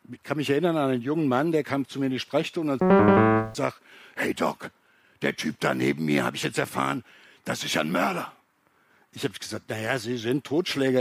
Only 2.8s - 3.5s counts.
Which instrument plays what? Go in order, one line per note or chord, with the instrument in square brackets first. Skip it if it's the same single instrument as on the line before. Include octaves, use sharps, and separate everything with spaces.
[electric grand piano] F#3
G3
G#2
G3
A2